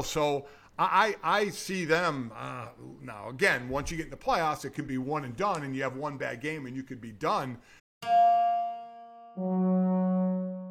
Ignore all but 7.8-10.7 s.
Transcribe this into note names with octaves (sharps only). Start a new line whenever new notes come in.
A#3
F#3